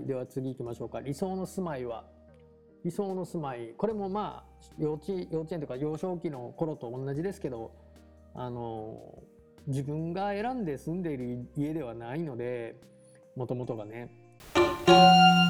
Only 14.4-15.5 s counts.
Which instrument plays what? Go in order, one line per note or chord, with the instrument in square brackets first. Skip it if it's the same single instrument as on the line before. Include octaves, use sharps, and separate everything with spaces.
[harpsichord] D4 F4 D5
[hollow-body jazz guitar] F3 [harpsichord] F4 C#5 G#5 [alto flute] F#5 [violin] F6